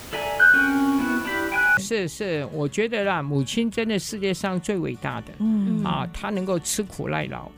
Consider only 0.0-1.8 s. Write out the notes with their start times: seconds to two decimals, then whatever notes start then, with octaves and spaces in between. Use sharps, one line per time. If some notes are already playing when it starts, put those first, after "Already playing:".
0.13 A4 D5 E5 G#5 A#5
0.40 F#6 G6
0.54 C4 C#4 F#4 A#4 G#5
0.98 B3 C4 E4 F#4
1.25 D4 E4 G4 B5
1.52 G5 G#5 F#6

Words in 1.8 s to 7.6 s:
是是是，我觉得啦，母亲真的世界上最伟大的，嗯啊，她能够吃苦耐劳。